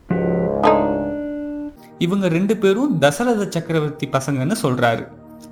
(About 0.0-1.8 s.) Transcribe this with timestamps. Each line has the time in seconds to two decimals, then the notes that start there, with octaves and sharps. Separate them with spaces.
0.10 C#2 G#2 F3 F#4 G4
0.63 F3 A3 D4 D#4